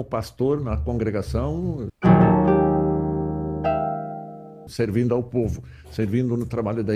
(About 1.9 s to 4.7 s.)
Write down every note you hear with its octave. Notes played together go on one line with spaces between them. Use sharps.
A#1 D#2 B2 F#3 F#6 D7
A#3 C#4 F#4 A4
G#3 G4
E5 F5 G5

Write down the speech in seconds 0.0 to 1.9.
pastor na congregação,